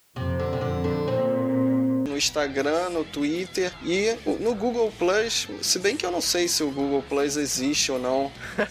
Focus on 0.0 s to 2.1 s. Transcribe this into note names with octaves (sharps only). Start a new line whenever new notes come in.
F2 C3
D3
C3
F2 D3
D3
A#2 C4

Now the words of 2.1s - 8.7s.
no Instagram, no Twitter e no Google Plus. Se bem que eu não sei se o Google Plus existe ou não.